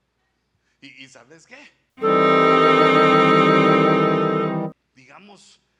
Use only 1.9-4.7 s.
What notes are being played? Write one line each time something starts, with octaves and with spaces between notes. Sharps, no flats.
D#3 E3 G3 C4 D#4 A4